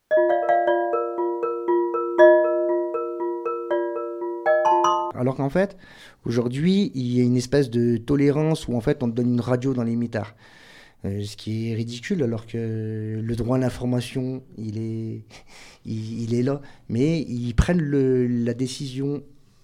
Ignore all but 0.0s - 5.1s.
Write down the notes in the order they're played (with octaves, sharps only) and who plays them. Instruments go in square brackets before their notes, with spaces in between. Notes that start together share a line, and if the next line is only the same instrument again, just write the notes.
[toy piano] D#5
F4
D5 F5
A#4
D5 F5
F4 D5
A#4
F4
A#4
F4
A#4
F4 D#5
A#4
F4
A#4
F4
A#4
F4 D5
A#4
F4
A#4 D#5 G5
A5 C6
F4
C6 D#6